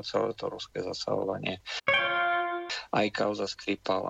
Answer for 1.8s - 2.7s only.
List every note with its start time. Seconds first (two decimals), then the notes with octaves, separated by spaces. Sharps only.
1.88 C#5
1.94 G5
1.99 F4